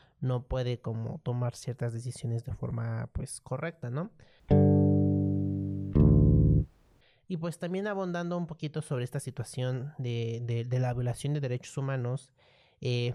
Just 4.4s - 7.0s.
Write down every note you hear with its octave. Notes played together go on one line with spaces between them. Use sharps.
G2 D3
A1 D2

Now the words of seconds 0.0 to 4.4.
no puede como tomar ciertas decisiones de forma pues correcta, ¿no?